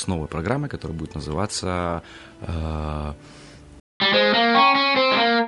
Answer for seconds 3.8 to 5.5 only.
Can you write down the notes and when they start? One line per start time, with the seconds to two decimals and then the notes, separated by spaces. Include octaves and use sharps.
4.02 G3
4.13 G#3 C5
4.34 A#3
4.54 C#4 G5 A#5 C#6
4.75 C#4
4.96 C4 C5
5.12 G#3
5.17 A#3